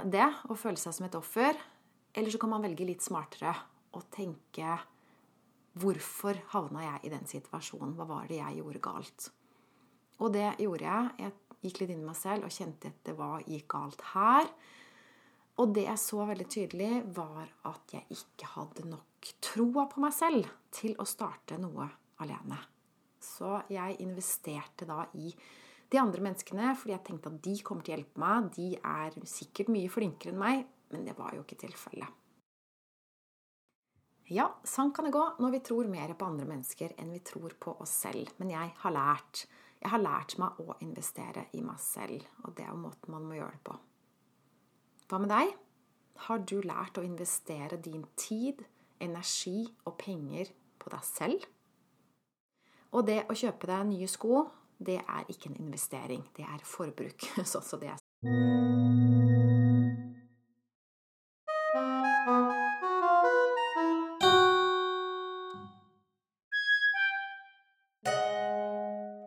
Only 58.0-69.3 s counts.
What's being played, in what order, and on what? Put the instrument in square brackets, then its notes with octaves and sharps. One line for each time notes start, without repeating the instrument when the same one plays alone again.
[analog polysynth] A#2 A#3 B3 A#6
[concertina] D#5
C4
G#5
B3
G#5
F#4
F4
B4
A#5
E4
[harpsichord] F#4 G5
[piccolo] G#6
G5
[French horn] G#3 [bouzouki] D#5 F#5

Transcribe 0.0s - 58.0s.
det og føle seg som et offer. Eller så kan man velge litt smartere og tenke Hvorfor havna jeg i den situasjonen? Hva var det jeg gjorde galt? Og det gjorde jeg. Jeg gikk litt inn i meg selv og kjente etter hva gikk galt her. Og det jeg så veldig tydelig, var at jeg ikke hadde nok troa på meg selv til å starte noe alene. Så jeg investerte da i de andre menneskene fordi jeg tenkte at de kommer til å hjelpe meg. De er sikkert mye flinkere enn meg, men det var jo ikke tilfellet. Ja, sånn kan det gå når vi tror mer på andre mennesker enn vi tror på oss selv. Men jeg har lært jeg har lært meg å investere i meg selv, og det er jo måten man må gjøre det på. Hva med deg? Har du lært å investere din tid, energi og penger på deg selv? Og det å kjøpe deg nye sko, det er ikke en investering, det er forbruk, sånn som det er